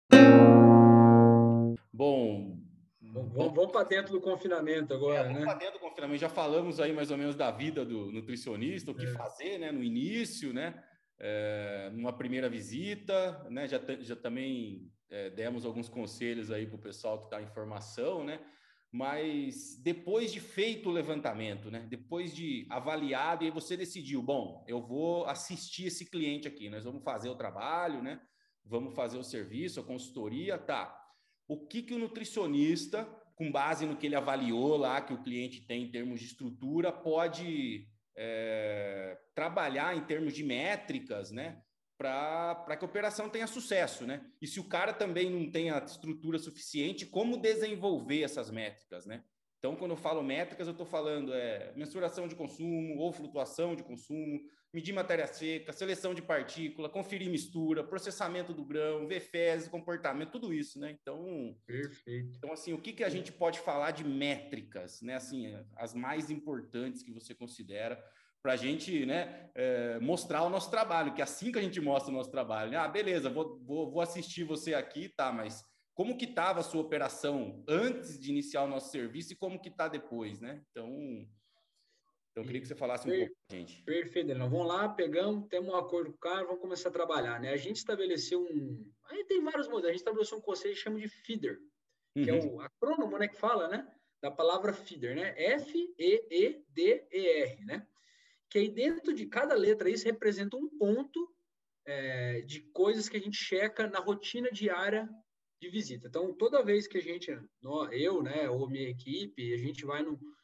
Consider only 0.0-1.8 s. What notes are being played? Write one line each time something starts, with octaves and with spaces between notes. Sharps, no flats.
A#2 C4 C#4